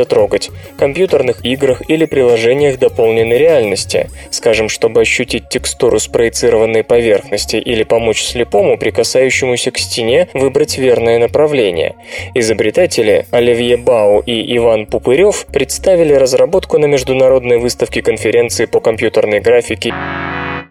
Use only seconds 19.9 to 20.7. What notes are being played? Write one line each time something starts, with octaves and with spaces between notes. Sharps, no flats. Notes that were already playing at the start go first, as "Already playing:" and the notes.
Already playing: E2 C#3 F#3
E4
B4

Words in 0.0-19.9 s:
трогать, компьютерных играх или приложениях дополненной реальности, скажем, чтобы ощутить текстуру спроецированной поверхности или помочь слепому, прикасающемуся к стене, выбрать верное направление. Изобретатели Оливье Бау и Иван Пупырев представили разработку на международной выставке конференции по компьютерной графике